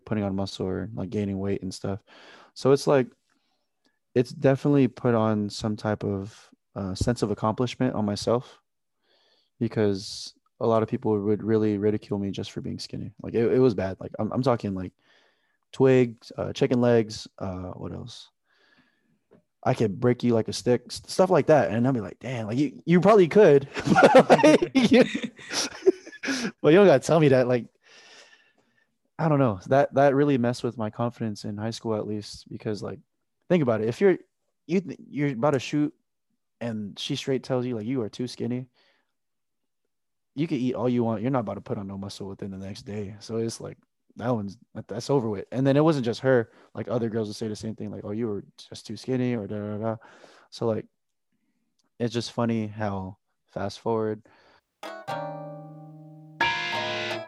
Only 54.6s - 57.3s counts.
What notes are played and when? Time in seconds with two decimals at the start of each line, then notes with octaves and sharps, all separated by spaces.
54.83 G#3 E4 F#4
55.08 D#3 A#3 C#4 D4 G4
56.41 F4 B4 A#5 G#6 D7 F7
56.72 A2 D#5 A#5 C6
57.11 B2 E4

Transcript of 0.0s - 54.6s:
putting on muscle or like gaining weight and stuff. So it's like, it's definitely put on some type of uh, sense of accomplishment on myself because a lot of people would really ridicule me just for being skinny. Like it, it was bad. Like I'm, I'm talking like twigs, uh, chicken legs, uh, what else? I could break you like a stick, stuff like that. And I'd be like, damn, like you, you probably could, but, like, you, but you don't gotta tell me that. Like, I don't know. That that really messed with my confidence in high school, at least, because like, think about it. If you're you you're about to shoot, and she straight tells you like you are too skinny, you can eat all you want. You're not about to put on no muscle within the next day. So it's like that one's that's over with. And then it wasn't just her. Like other girls would say the same thing, like, "Oh, you were just too skinny," or da da da. So like, it's just funny how fast forward.